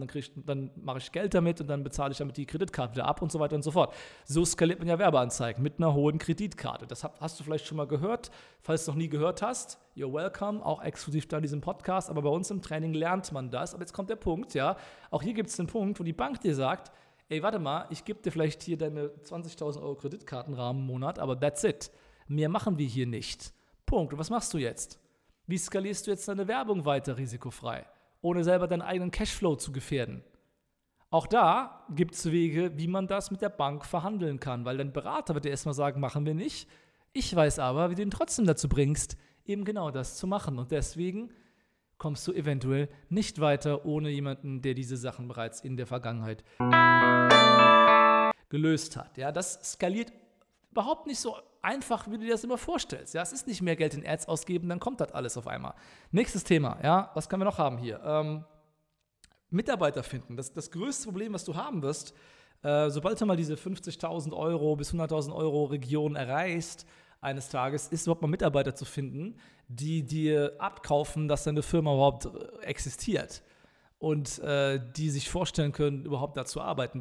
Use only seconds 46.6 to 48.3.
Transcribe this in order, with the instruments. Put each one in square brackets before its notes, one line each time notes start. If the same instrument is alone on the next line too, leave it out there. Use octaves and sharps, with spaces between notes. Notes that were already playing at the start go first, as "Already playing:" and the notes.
Already playing: [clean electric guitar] B2
E4
B2
[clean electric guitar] A3 [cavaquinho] D5
[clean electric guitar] E4
A3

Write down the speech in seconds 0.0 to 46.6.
Dann, dann mache ich Geld damit und dann bezahle ich damit die Kreditkarte wieder ab und so weiter und so fort. So skaliert man ja Werbeanzeigen mit einer hohen Kreditkarte. Das hast du vielleicht schon mal gehört. Falls du noch nie gehört hast, you're welcome, auch exklusiv da in diesem Podcast. Aber bei uns im Training lernt man das. Aber jetzt kommt der Punkt, ja. Auch hier gibt es den Punkt, wo die Bank dir sagt, ey, warte mal, ich gebe dir vielleicht hier deine 20.000 Euro Kreditkartenrahmen im Monat, aber that's it. Mehr machen wir hier nicht. Punkt. Und was machst du jetzt? Wie skalierst du jetzt deine Werbung weiter risikofrei, ohne selber deinen eigenen Cashflow zu gefährden? Auch da gibt es Wege, wie man das mit der Bank verhandeln kann, weil dein Berater wird dir erstmal sagen, machen wir nicht. Ich weiß aber, wie du ihn trotzdem dazu bringst, eben genau das zu machen. Und deswegen kommst du eventuell nicht weiter ohne jemanden, der diese Sachen bereits in der Vergangenheit